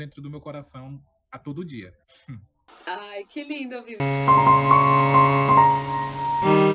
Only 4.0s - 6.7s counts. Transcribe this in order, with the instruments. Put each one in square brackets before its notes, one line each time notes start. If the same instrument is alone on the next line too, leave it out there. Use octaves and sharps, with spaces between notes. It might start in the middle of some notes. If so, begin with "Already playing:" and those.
Already playing: [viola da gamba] C#3
[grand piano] C6
A#5
C6
C#6
C6
C6
A#5
[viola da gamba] D#3 G3